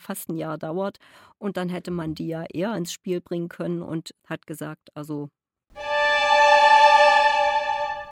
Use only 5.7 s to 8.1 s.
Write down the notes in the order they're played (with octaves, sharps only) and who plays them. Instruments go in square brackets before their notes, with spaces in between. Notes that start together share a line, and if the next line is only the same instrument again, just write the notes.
[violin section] D5 G#5 A5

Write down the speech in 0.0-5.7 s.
fast ein Jahr dauert. Und dann hätte man die ja eher ins Spiel bringen können und hat gesagt, also